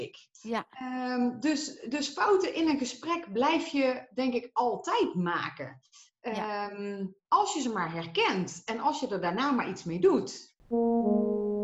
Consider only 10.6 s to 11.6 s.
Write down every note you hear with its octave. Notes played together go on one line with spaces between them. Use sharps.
A#3
G#3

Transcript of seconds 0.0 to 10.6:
ik. Ja. dus, dus fouten in een gesprek blijf je, denk ik, altijd maken. Ja. Um, als je ze maar herkent en als je er daarna maar iets mee doet.